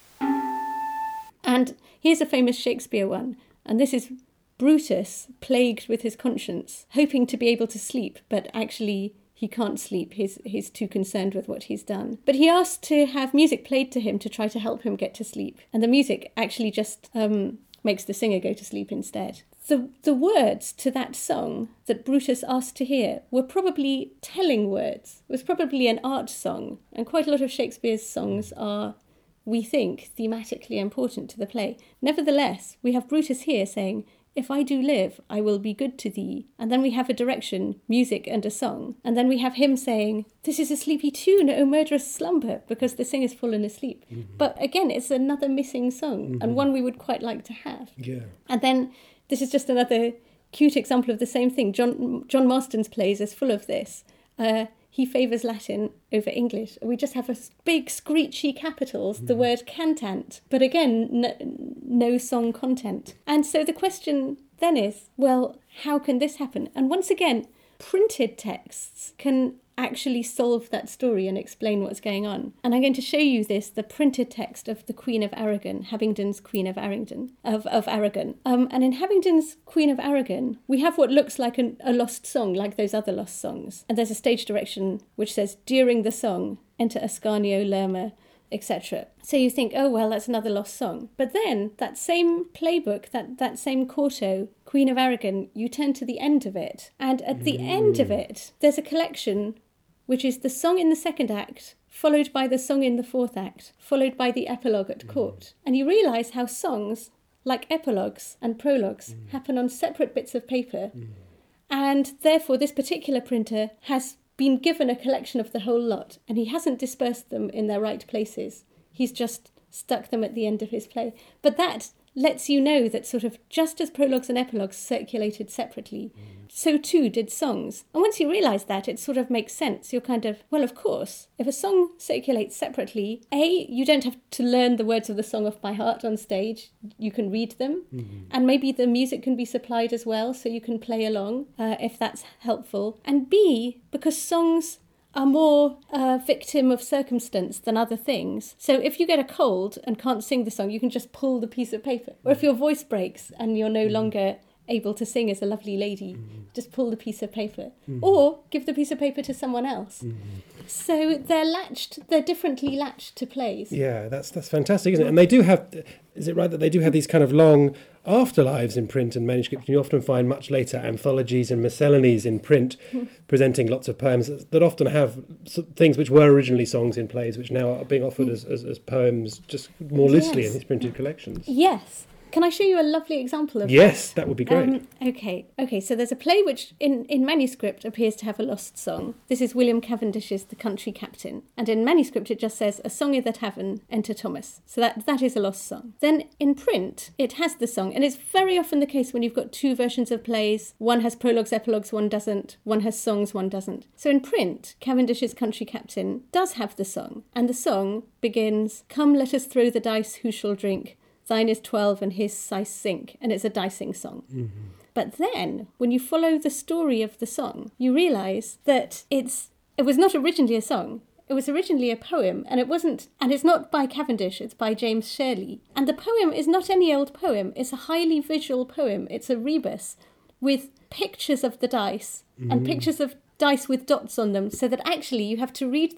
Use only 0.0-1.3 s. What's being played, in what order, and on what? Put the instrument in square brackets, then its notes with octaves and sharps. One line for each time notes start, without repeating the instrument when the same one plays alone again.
[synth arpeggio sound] C4 C#4 G4 [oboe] A5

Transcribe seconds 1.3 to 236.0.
And here's a famous Shakespeare one, and this is Brutus, plagued with his conscience, hoping to be able to sleep, but actually he can't sleep. He's, he's too concerned with what he's done. But he asked to have music played to him to try to help him get to sleep. And the music actually just um, makes the singer go to sleep instead. The, the words to that song that Brutus asked to hear were probably telling words. It was probably an art song, and quite a lot of Shakespeare's songs are, we think, thematically important to the play. Nevertheless, we have Brutus here saying, if I do live, I will be good to thee. And then we have a direction, music, and a song. And then we have him saying, This is a sleepy tune, O murderous slumber, because the singer's fallen asleep. Mm-hmm. But again, it's another missing song, mm-hmm. and one we would quite like to have. Yeah. And then this is just another cute example of the same thing. John John Marston's plays is full of this. Uh, he favours Latin over English. We just have a big screechy capitals, mm. the word cantant, but again, no, no song content. And so the question then is, well, how can this happen? And once again, printed texts can actually solve that story and explain what's going on. And I'm going to show you this, the printed text of the Queen of Aragon, Habington's Queen of Aragon. Of, of Aragon. Um, and in Habington's Queen of Aragon, we have what looks like an, a lost song, like those other lost songs. And there's a stage direction which says, during the song, enter Ascanio, Lerma, etc. So you think, oh well, that's another lost song. But then that same playbook, that, that same quarto, Queen of Aragon, you turn to the end of it. And at the mm. end of it, there's a collection which is the song in the second act, followed by the song in the fourth act, followed by the epilogue at mm. court. And you realise how songs, like epilogues and prologues, mm. happen on separate bits of paper. Mm. And therefore, this particular printer has been given a collection of the whole lot, and he hasn't dispersed them in their right places. He's just stuck them at the end of his play. But that lets you know that sort of just as prologues and epilogues circulated separately, mm. so too did songs. And once you realise that, it sort of makes sense. You're kind of, well, of course, if a song circulates separately, A, you don't have to learn the words of the song off by heart on stage, you can read them. Mm-hmm. And maybe the music can be supplied as well, so you can play along uh, if that's helpful. And B, because songs are more a victim of circumstance than other things. So if you get a cold and can't sing the song, you can just pull the piece of paper. Or if your voice breaks and you're no mm. longer able to sing as a lovely lady, mm-hmm. just pull the piece of paper. Mm-hmm. Or give the piece of paper to someone else. Mm-hmm. So they're latched, they're differently latched to plays. Yeah, that's that's fantastic, isn't it? And they do have is it right that they do have these kind of long afterlives in print and manuscript? You often find much later anthologies and miscellanies in print presenting lots of poems that often have things which were originally songs in plays, which now are being offered hmm. as, as, as poems just more loosely yes. in these printed collections. Yes. Can I show you a lovely example of Yes, that, that would be great. Um, okay, okay. So there's a play which, in, in manuscript, appears to have a lost song. This is William Cavendish's *The Country Captain*, and in manuscript it just says "A song i' the tavern, enter Thomas." So that that is a lost song. Then in print it has the song, and it's very often the case when you've got two versions of plays. One has prologues, epilogues, one doesn't. One has songs, one doesn't. So in print, Cavendish's *Country Captain* does have the song, and the song begins, "Come, let us throw the dice. Who shall drink?" Thine is 12 and his sice cinque, and it's a dicing song. Mm-hmm. But then, when you follow the story of the song, you realize that it's it was not originally a song. It was originally a poem, and it wasn't, and it's not by Cavendish, it's by James Shirley. And the poem is not any old poem, it's a highly visual poem. It's a rebus with pictures of the dice mm-hmm. and pictures of dice with dots on them so that actually you have to read